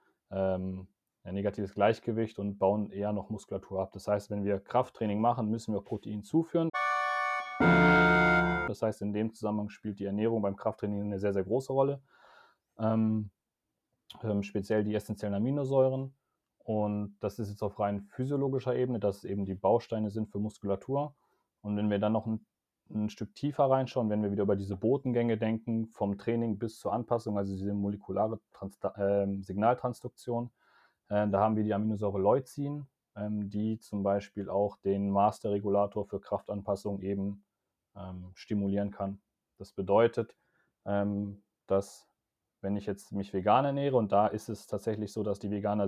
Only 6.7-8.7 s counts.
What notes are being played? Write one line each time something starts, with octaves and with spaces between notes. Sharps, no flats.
D5 F#5 C#6
D2 F3 D#4 F5 F#5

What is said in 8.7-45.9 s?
Das heißt, in dem Zusammenhang spielt die Ernährung beim Krafttraining eine sehr, sehr große Rolle. Ähm, ähm, speziell die essentiellen Aminosäuren. Und das ist jetzt auf rein physiologischer Ebene, dass eben die Bausteine sind für Muskulatur. Und wenn wir dann noch ein, ein Stück tiefer reinschauen, wenn wir wieder über diese Botengänge denken, vom Training bis zur Anpassung, also diese molekulare Trans äh, Signaltransduktion, äh, da haben wir die Aminosäure Leucin, ähm, die zum Beispiel auch den Masterregulator für Kraftanpassung eben ähm, stimulieren kann. Das bedeutet, ähm, dass wenn ich jetzt mich vegan ernähre, und da ist es tatsächlich so, dass die Veganer